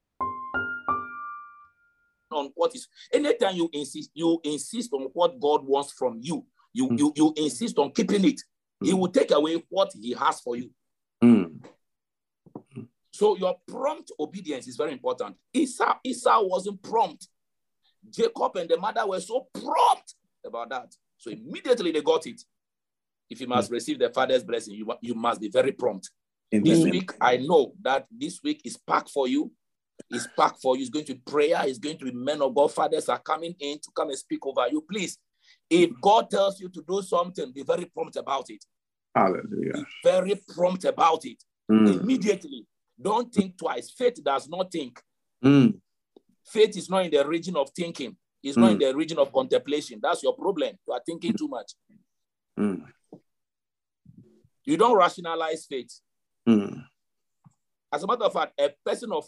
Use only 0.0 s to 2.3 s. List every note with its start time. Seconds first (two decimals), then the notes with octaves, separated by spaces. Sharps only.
0.21 C6
0.54 F6
0.88 D6